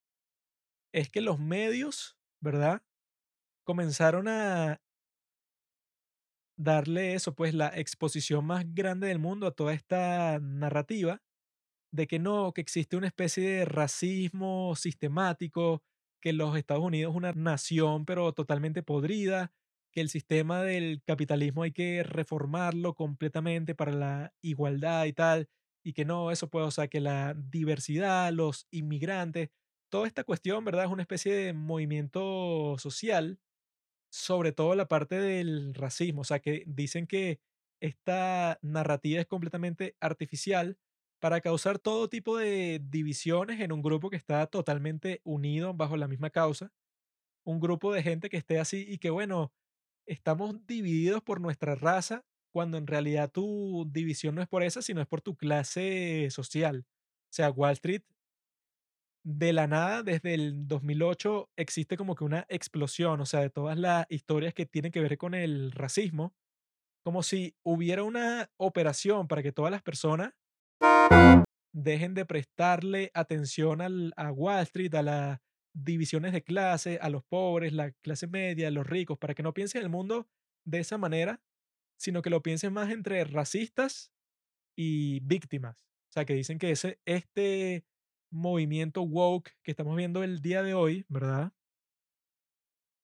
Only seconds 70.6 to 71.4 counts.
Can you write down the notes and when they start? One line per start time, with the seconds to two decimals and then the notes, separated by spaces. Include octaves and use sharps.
70.82 D#4 F4 A#4
71.11 F2 B4 F5 F#5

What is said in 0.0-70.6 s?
es que los medios, ¿verdad? Comenzaron a darle eso, pues la exposición más grande del mundo a toda esta narrativa de que no, que existe una especie de racismo sistemático, que los Estados Unidos es una nación pero totalmente podrida, que el sistema del capitalismo hay que reformarlo completamente para la igualdad y tal, y que no, eso puede, o sea, que la diversidad, los inmigrantes, toda esta cuestión, ¿verdad? Es una especie de movimiento social, sobre todo la parte del racismo, o sea, que dicen que esta narrativa es completamente artificial para causar todo tipo de divisiones en un grupo que está totalmente unido bajo la misma causa, un grupo de gente que esté así y que, bueno, estamos divididos por nuestra raza cuando en realidad tu división no es por esa, sino es por tu clase social. O sea, Wall Street, de la nada, desde el 2008, existe como que una explosión, o sea, de todas las historias que tienen que ver con el racismo, como si hubiera una operación para que todas las personas